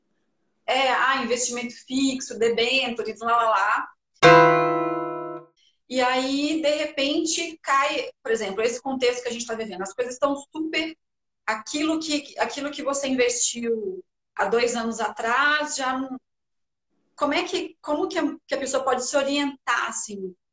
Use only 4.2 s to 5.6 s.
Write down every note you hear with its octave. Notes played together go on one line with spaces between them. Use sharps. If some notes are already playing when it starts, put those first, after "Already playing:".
D#3 E4 F4 B4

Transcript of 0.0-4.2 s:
É, ah, investimento fixo, debêntures, lá, lá, lá.